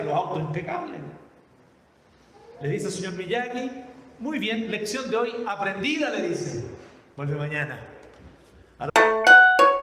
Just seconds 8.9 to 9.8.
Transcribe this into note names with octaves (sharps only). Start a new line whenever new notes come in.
A3
F#5
C#5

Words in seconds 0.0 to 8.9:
los autos impecables. Le dice el señor Miyagi, muy bien, lección de hoy aprendida, le dice. Vuelve mañana. Al